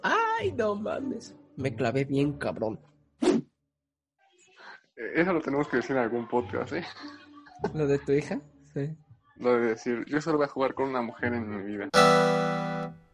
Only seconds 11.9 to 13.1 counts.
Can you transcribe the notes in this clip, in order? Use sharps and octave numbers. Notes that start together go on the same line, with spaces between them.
E3 G3 B3 E5